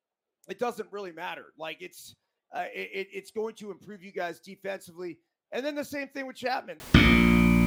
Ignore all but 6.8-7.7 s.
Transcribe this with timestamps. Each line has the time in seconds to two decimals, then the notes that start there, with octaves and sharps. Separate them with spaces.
6.94 A#1 A#2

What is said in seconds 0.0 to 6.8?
It doesn't really matter. Like it's uh, it, it- it's going to improve you guys defensively. And then the same thing with Chapman.